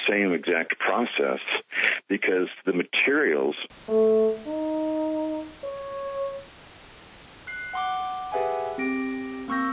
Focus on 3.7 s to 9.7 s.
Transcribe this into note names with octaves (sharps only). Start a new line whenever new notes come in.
A3
D#4
C#5
F#6 C7
F#5 C6 D6
G4 G#4 B4 E5 F#5 G#5
C4 G4 A#6 D7
A#3 C4 C#6 E6 G6 A#6